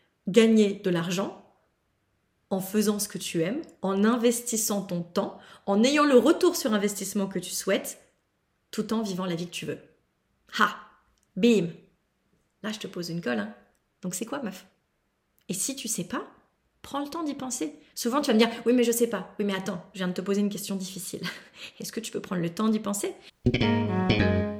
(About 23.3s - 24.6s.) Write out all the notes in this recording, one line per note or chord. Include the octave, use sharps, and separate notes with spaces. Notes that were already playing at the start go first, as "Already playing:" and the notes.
B2
A#2
G#2 A#3
F#3
G#2
F#2 G#3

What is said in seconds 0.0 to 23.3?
gagner de l'argent en faisant ce que tu aimes, en investissant ton temps, en ayant le retour sur investissement que tu souhaites, tout en vivant la vie que tu veux. Ha Bim Là, je te pose une colle. Hein. Donc c'est quoi, meuf? Et si tu sais pas, prends le temps d'y penser. Souvent, tu vas me dire Oui, mais je sais pas. Oui, mais attends, je viens de te poser une question difficile. Est-ce que tu peux prendre le temps d'y penser?